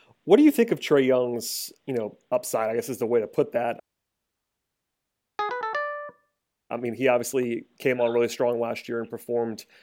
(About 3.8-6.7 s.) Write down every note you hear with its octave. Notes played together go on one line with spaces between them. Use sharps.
G#4
B4
A4
D5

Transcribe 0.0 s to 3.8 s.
what do you think of Trae Young's, you know, upside? I guess is the way to put that.